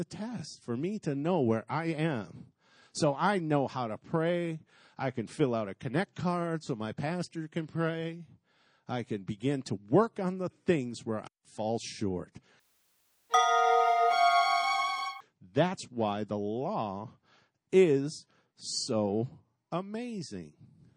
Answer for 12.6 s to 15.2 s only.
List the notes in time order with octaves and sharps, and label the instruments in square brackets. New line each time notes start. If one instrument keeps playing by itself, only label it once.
[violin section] A#4 [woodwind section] F5 [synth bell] F#5 D#6
[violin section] G5 C#6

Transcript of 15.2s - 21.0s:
That's why the law is so amazing.